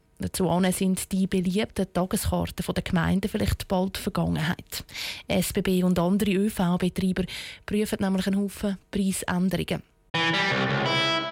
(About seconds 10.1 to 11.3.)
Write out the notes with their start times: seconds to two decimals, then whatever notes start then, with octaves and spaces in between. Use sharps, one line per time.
10.15 E3
10.34 G3
10.51 C2
10.69 C#2
10.86 E4